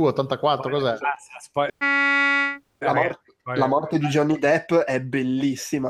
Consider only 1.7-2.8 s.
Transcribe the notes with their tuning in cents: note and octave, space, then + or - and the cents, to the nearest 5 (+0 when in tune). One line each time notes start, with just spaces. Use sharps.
C#4 +20